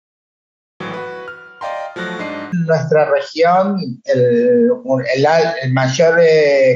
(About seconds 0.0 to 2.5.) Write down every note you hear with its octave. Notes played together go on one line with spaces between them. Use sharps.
G#1 A2 E3 F#3
F#4 B4
F6
D5 D#5 F5 G5 A#5 C6
F3 F#3 A3 F#6 A#6
G#2 D4 D#5 C7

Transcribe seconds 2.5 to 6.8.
nuestra región el, el, mayor